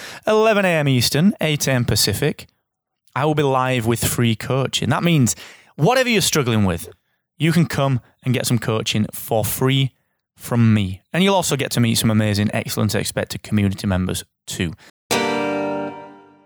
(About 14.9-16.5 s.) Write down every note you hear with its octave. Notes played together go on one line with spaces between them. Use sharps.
G2 D3 G3 A#3